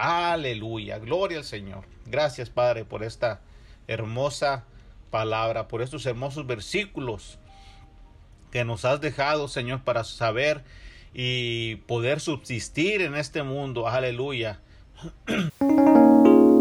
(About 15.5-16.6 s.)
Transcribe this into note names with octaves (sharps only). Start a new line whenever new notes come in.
C#4
D#4
C#4
D#4
A#3 C#4
F4 G#4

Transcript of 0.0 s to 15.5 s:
Aleluya, gloria al Señor. Gracias Padre por esta hermosa palabra, por estos hermosos versículos que nos has dejado, Señor, para saber y poder subsistir en este mundo. Aleluya.